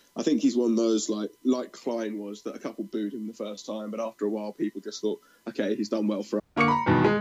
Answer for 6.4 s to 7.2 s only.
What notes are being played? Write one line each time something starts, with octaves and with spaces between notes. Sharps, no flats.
D3 A#3 C#6 D6 C#7
A#5 B5
E2 G2 B2 D#3
G#3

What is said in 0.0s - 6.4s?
I think he's one of those like like Clyne was that a couple booed him the first time, but after a while, people just thought, okay, he's done well for